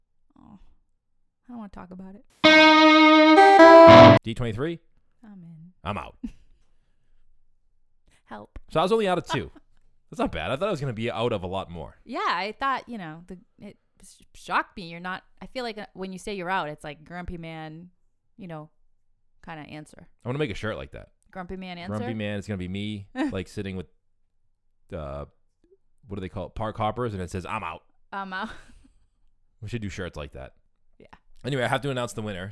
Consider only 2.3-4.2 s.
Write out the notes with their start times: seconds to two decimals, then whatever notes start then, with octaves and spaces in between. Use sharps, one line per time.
2.45 D#4
3.37 G4
3.59 E4
3.88 G#2 B2 D4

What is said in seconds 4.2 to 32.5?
D23. I'm in. I'm out. Help. So I was only out of two. That's not bad. I thought I was going to be out of a lot more. Yeah, I thought you know the it shocked me. You're not. I feel like uh, when you say you're out, it's like grumpy man, you know, kind of answer. I want to make a shirt like that. Grumpy man answer. Grumpy Man. It's going to be me, like sitting with, uh, what do they call it? Park hoppers, and it says I'm out. I'm out. We should do shirts like that. Anyway, I have to announce the winner.